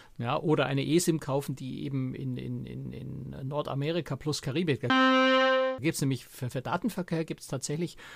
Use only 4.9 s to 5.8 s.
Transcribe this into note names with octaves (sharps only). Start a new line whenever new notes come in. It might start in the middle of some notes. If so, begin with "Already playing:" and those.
Already playing: C4